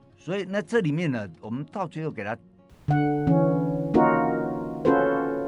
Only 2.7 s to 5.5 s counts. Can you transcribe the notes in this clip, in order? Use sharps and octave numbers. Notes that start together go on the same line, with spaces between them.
D3 F#5
E3 C#4
A#3 C#4 D#4 F4 F#4 A#4
C#4 F4 F#4 A4 B4 C5